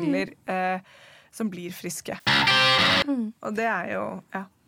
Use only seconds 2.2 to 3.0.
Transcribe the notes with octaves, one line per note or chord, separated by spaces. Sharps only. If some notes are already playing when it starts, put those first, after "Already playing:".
C#2
G4 C5
F#2 A2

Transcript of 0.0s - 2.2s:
eller uh, som blir friske.